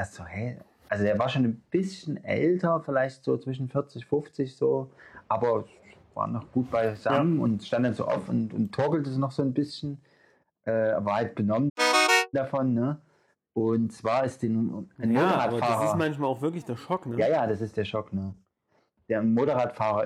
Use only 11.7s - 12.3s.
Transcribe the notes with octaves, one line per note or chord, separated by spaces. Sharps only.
B3 D#4
D#4 F#4
F#4 A#4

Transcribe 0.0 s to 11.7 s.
erst so, hä? Also der war schon ein bisschen älter, vielleicht so zwischen 40, 50 so, aber war noch gut beisammen und stand dann so auf und, und torkelte so noch so ein bisschen, äh, war halt benommen